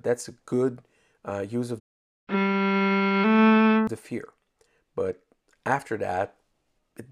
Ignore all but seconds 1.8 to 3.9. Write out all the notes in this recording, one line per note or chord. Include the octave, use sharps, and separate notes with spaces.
G3
A3